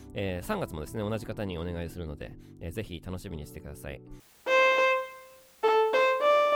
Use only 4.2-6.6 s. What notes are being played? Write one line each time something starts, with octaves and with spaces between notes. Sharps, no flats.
C5
A4
C5
D5